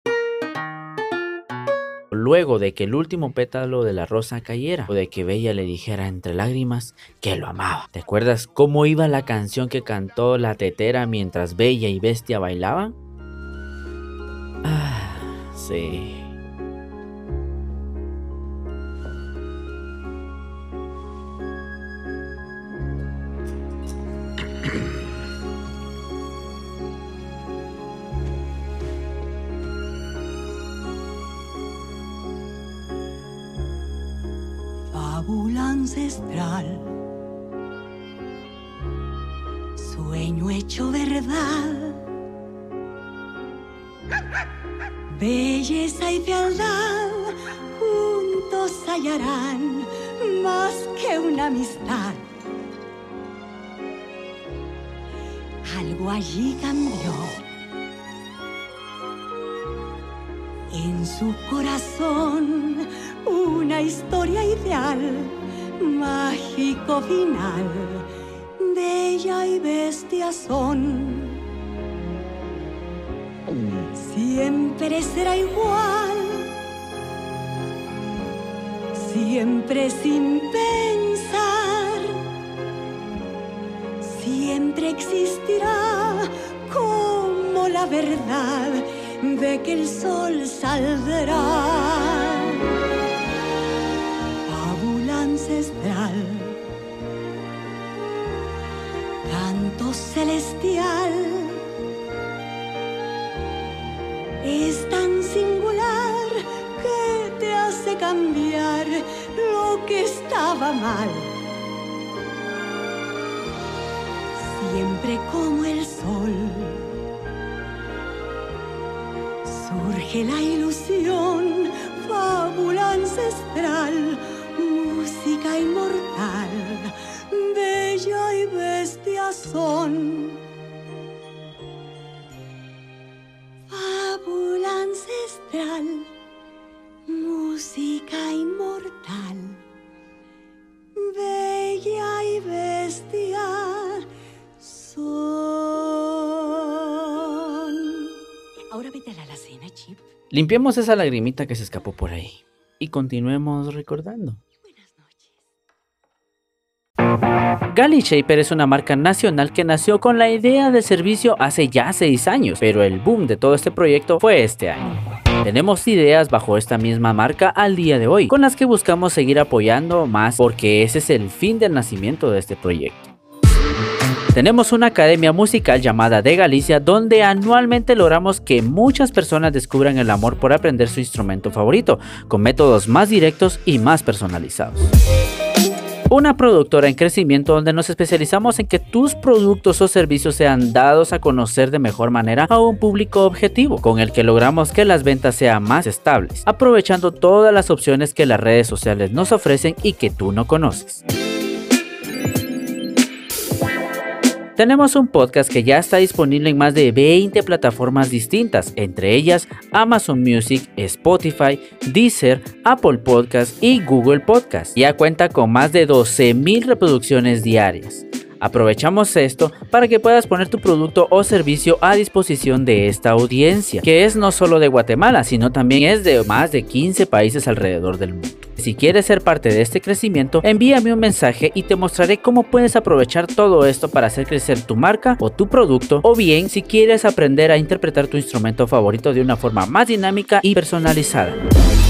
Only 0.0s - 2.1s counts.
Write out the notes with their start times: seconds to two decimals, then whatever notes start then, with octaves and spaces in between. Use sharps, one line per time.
0.06 A#4
0.42 D#4
0.55 D#3
0.98 A4
1.11 F4
1.50 B2
1.67 C#5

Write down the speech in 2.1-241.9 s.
luego de que el último pétalo de la rosa cayera, o de que Bella le dijera entre lágrimas que lo amaba. ¿Te acuerdas cómo iba la canción que cantó la tetera mientras Bella y Bestia bailaban? Ah, sí. Ancestral, sueño hecho verdad, belleza y fealdad juntos hallarán más que una amistad. Algo allí cambió. En su corazón una historia ideal, mágico final, bella y bestia son. Siempre será igual, siempre sin pensar, siempre existirá como la verdad de que el sol saldrá. Fábula ancestral, canto celestial, es tan singular que te hace cambiar lo que estaba mal. Siempre como el sol surge la ilusión, fábula ancestral, música inmortal, bella y bestia son. Fábula ancestral, música inmortal, bella y bestia Chip. Limpiemos esa lagrimita que se escapó por ahí y continuemos recordando. Galley Shaper es una marca nacional que nació con la idea de servicio hace ya 6 años, pero el boom de todo este proyecto fue este año. Tenemos ideas bajo esta misma marca al día de hoy, con las que buscamos seguir apoyando más porque ese es el fin del nacimiento de este proyecto. Tenemos una academia musical llamada De Galicia donde anualmente logramos que muchas personas descubran el amor por aprender su instrumento favorito, con métodos más directos y más personalizados. Una productora en crecimiento donde nos especializamos en que tus productos o servicios sean dados a conocer de mejor manera a un público objetivo, con el que logramos que las ventas sean más estables, aprovechando todas las opciones que las redes sociales nos ofrecen y que tú no conoces. Tenemos un podcast que ya está disponible en más de 20 plataformas distintas, entre ellas Amazon Music, Spotify, Deezer, Apple Podcast y Google Podcast. Ya cuenta con más de 12.000 reproducciones diarias. Aprovechamos esto para que puedas poner tu producto o servicio a disposición de esta audiencia, que es no solo de Guatemala, sino también es de más de 15 países alrededor del mundo. Si quieres ser parte de este crecimiento, envíame un mensaje y te mostraré cómo puedes aprovechar todo esto para hacer crecer tu marca o tu producto, o bien si quieres aprender a interpretar tu instrumento favorito de una forma más dinámica y personalizada.